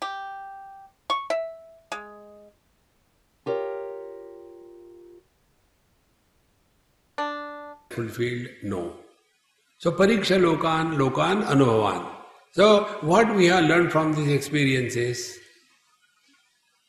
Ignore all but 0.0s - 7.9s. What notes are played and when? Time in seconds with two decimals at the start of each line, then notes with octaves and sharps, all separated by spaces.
0.02 G4
1.10 C#6
1.30 E5
1.92 G#3
3.46 F4 G4 A#4 C#5
7.18 D4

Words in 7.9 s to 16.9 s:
fulfilled no so परीक्षा लोकान लोकान अनुभवान So, what we have learned from these experiences